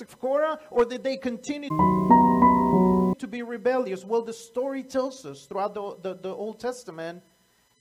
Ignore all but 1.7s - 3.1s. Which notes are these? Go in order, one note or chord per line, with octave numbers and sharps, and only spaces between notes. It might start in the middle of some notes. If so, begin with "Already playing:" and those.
Already playing: D#3 C6
F#3 B5
B3 A#5
B3 B5
F#3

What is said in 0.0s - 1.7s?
of Korah or did they continue